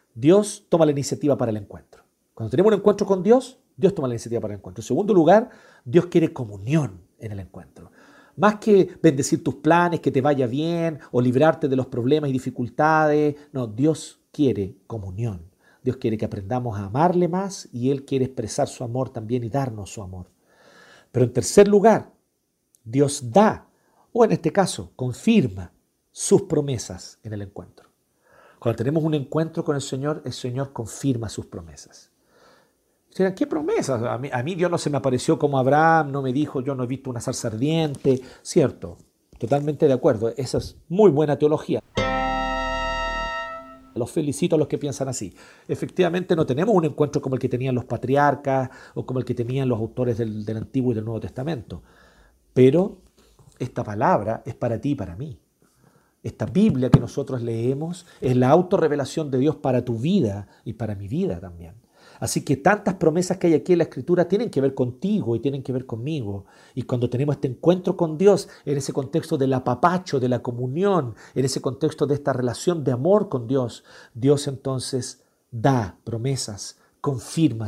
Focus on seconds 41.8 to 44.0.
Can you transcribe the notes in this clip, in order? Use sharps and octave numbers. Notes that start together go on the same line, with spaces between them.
D#1 C4 E5 A#5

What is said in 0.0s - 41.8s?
Dios toma la iniciativa para el encuentro. Cuando tenemos un encuentro con Dios, Dios toma la iniciativa para el encuentro. En segundo lugar, Dios quiere comunión en el encuentro. Más que bendecir tus planes, que te vaya bien o librarte de los problemas y dificultades, no, Dios quiere comunión. Dios quiere que aprendamos a amarle más y Él quiere expresar su amor también y darnos su amor. Pero en tercer lugar, Dios da, o en este caso, confirma sus promesas en el encuentro. Cuando tenemos un encuentro con el Señor, el Señor confirma sus promesas. ¿Qué promesas? A mí, a mí, Dios no se me apareció como Abraham, no me dijo, yo no he visto una zarza ardiente. Cierto, totalmente de acuerdo. Esa es muy buena teología.